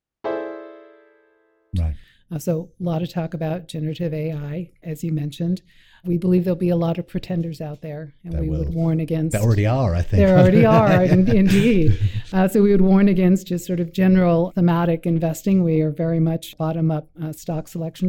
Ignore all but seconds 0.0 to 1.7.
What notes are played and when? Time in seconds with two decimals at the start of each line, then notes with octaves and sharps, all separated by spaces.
0.24 E4 G#4 A4 C5 D5 E5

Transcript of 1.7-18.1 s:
Right. Uh, so, a lot of talk about generative AI, as you mentioned. We believe there'll be a lot of pretenders out there, and there we will. would warn against. There already are, I think. There already are, indeed. Uh, so, we would warn against just sort of general thematic investing. We are very much bottom up uh, stock selection.